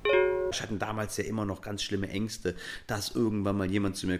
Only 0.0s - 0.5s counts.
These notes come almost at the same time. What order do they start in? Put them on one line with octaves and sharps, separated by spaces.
G#4 C#5 F#4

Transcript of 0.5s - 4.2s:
Ich hatte damals ja immer noch ganz schlimme Ängste, dass irgendwann mal jemand zu mir